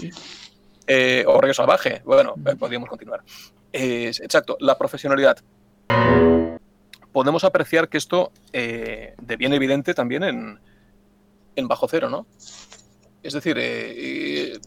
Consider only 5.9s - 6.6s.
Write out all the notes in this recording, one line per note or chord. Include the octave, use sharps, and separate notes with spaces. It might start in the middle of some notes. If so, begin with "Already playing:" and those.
Already playing: A#2 F#3 B3
E2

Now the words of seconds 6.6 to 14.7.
Podemos apreciar que esto deviene evidente también en, en Bajo Cero, ¿no? Es decir,